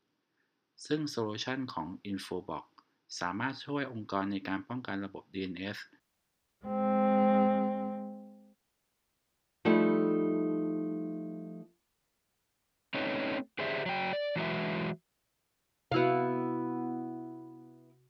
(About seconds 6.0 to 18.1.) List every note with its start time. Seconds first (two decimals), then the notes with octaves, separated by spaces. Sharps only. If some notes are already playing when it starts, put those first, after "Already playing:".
6.65 G#3 C4
9.65 F3 G3 A3 D#4 E4 A4
12.94 A3 C4 C#4 D#4 B4 C#5
13.59 G4 G#4 C5 D5 E5
13.86 F#3 G5
14.13 D5
14.36 E3 F#3 G#3 F#4 B4 E5
15.92 C3 B3 E4 F#4 F5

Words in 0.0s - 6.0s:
ซึ่งโซลูชันของ Infobox สามารถช่วยองค์กรในการป้องกันระบบ DNS